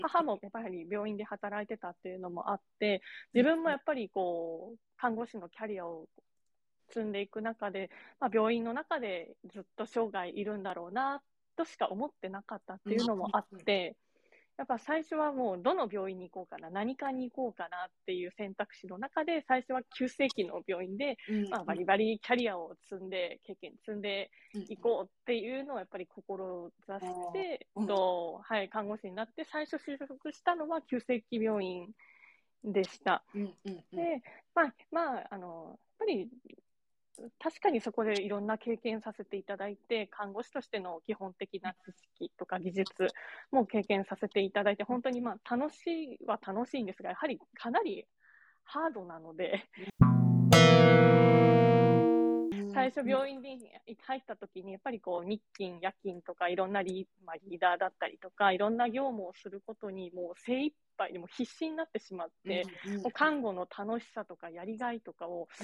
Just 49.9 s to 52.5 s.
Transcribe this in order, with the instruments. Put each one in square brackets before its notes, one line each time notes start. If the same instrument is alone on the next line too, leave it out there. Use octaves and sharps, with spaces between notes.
[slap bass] B2 F3 A3
[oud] E3 [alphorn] A#3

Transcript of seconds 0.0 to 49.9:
母もやっぱり病院で働いてたっていうのもあって、自分もやっぱりこう、看護師のキャリアを積んでいく中で、まあ、病院の中でずっと生涯いるんだろうな、としか思ってなかったっていうのもあって、やっぱ最初はもうどの病院に行こうかな、何かに行こうかなっていう選択肢の中で、最初は急性期の病院で、うん。まあ、バリバリキャリアを積んで、経験積んでうんいこうっていうのをやっぱり志して、うん。とはい、看護師になって、最初就職したのは急性期病院でした。うんうんうん。で、まあ、まあ、あの、やっぱぱり確かにそこでいろんな経験させていただいて、看護師としての基本的な知識とか技術も経験させていただいて、本当にまあ楽しいは楽しいんですが、やはりかなりハードなので、